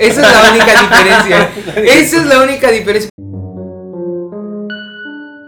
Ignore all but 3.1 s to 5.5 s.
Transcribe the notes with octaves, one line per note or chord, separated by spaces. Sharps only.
G2
F#2
F#3
F3
G#3
F#6
D4